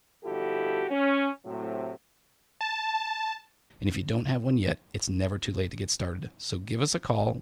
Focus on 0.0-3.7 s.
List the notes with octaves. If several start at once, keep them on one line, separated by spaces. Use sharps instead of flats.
G1 F2 E4 F#4 G4 A4
C#4
A2 C3 F#3
A5